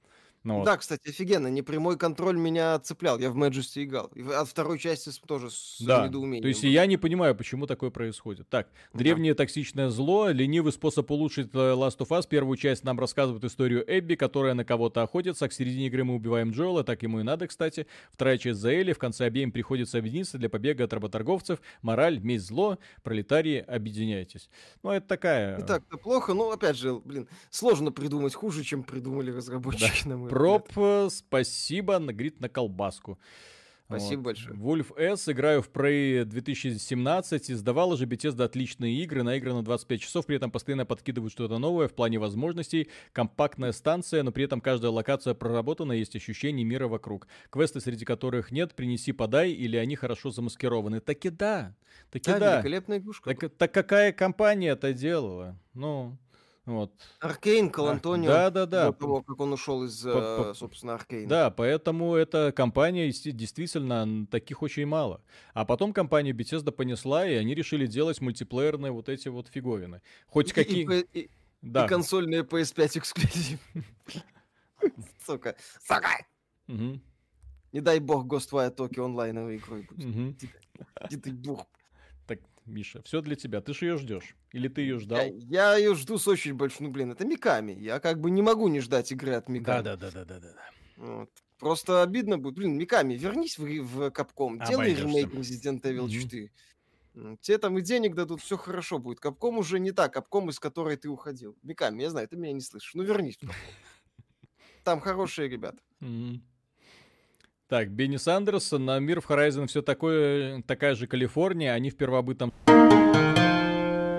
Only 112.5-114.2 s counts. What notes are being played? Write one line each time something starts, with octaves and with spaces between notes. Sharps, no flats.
A#3 D#4
G#3
D#3
F3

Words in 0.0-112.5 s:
Ну, вот. Да, кстати, офигенно. Непрямой контроль меня цеплял. Я в Majesty играл. И от второй части тоже с да. недоумением. То есть я не понимаю, почему такое происходит. Так, да. древнее токсичное зло, ленивый способ улучшить э, Last of Us. Первую часть нам рассказывает историю Эбби, которая на кого-то охотится. А к середине игры мы убиваем Джоэла, так ему и надо, кстати. Вторая часть за Элли. В конце обеим приходится объединиться для побега от работорговцев. Мораль, месть, зло. Пролетарии, объединяйтесь. Ну, это такая... Не так-то плохо, но, опять же, блин, сложно придумать хуже, чем придумали разработчики, да. на мой Проб, э, спасибо, говорит, на колбаску. Спасибо вот. большое. Wolf S, играю в Prey 2017, издавала же Bethesda отличные игры, на игры на 25 часов, при этом постоянно подкидывают что-то новое в плане возможностей, компактная станция, но при этом каждая локация проработана, есть ощущение мира вокруг. Квесты, среди которых нет, принеси, подай, или они хорошо замаскированы. Таки да, таки да. да. великолепная игрушка. Так, так какая компания это делала? Ну... Вот. Аркейн, Калантонио. Да, да, да. До того, как он ушел из, по, по, собственно, Аркейна. Да, поэтому эта компания действительно таких очень мало. А потом компания Bethesda понесла, и они решили делать мультиплеерные вот эти вот фиговины. Хоть и, какие... И, и, да. и консольные PS5 эксклюзив. Сука. Сука! Не дай бог Ghostwire Tokyo онлайновой игрой будет. Не дай бог. Миша, все для тебя. Ты же ее ждешь. Или ты ее ждал? Я, я ее жду с очень большим... Ну, блин, это Миками. Я как бы не могу не ждать игры от Миками. Да-да-да-да-да. Вот. Просто обидно будет. Блин, Миками, вернись в, в Капком. Делай ремейк Resident Evil mm-hmm. 4. Тебе там и денег дадут, все хорошо будет. Капком уже не так, Капком, из которой ты уходил. Миками, я знаю, ты меня не слышишь. Ну, вернись. Там хорошие ребята. Mm-hmm. Так, Бенни Сандерсон, на мир в Horizon все такое, такая же Калифорния, они в первобытном